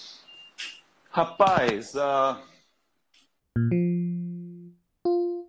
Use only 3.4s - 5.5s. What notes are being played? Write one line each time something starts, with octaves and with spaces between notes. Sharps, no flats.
A#2
F3
F4